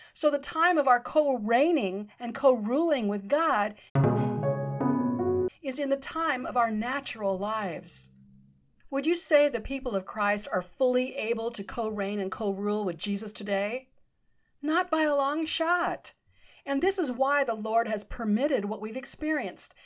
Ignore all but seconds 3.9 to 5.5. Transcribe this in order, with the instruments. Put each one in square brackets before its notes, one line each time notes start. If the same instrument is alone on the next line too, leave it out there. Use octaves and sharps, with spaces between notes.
[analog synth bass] C#3
[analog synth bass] B2 [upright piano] G#3
[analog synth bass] D#3
[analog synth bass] C#3 [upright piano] C#5
[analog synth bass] C#3 [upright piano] B3
[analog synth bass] A#2
[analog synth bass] F#2 [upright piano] F#4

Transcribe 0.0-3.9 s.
So the time of our co reigning and co ruling with God